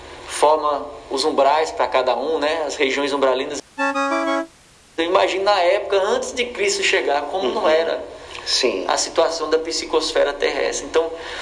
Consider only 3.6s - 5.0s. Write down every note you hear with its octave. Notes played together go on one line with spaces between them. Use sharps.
C#4 A5
C#4 D#6
E4 D6
C#4 C#6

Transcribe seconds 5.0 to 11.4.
Eu imagino na época antes de Cristo chegar como uhum. não era Sim. a situação da psicosfera terrestre. Então,